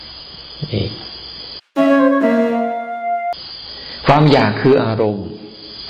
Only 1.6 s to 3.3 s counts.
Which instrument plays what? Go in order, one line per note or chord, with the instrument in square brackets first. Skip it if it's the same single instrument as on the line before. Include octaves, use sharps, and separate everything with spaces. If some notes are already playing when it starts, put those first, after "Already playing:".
[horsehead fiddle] C#4 [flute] E5
[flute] C#5
C5
C#5
[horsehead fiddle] A#3 [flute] E5
[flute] E5
F5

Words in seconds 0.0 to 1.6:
นี่